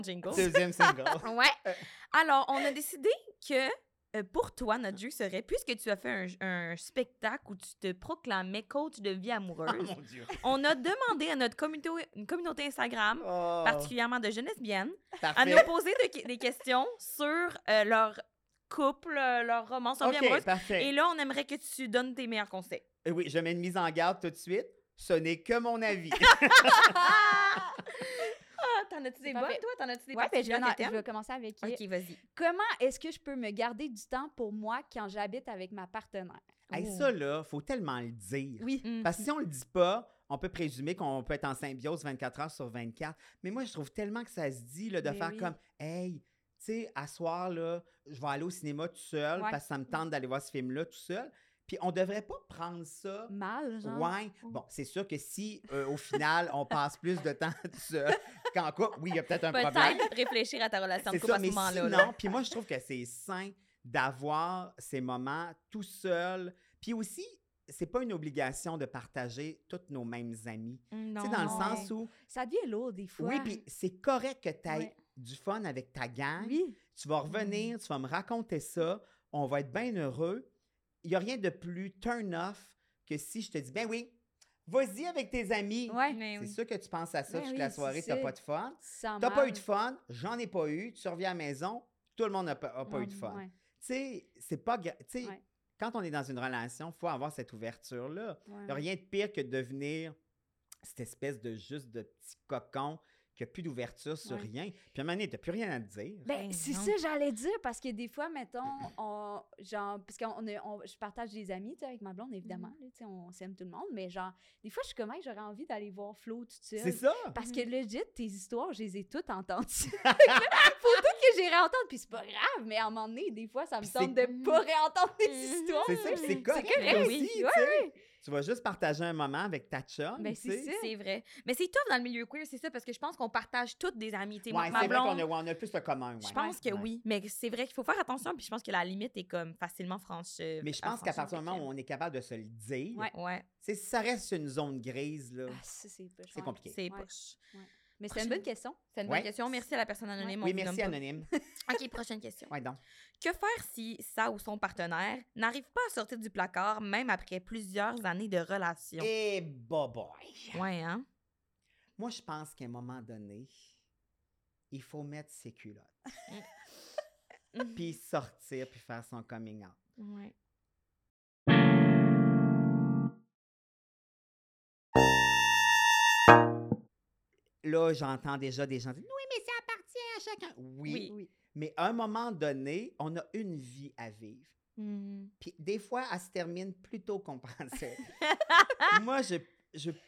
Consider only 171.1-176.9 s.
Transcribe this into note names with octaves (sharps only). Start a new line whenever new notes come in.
C#3 E3 F#3 A3 A#3
C2 A5 A#5
A#2 D#4 G#5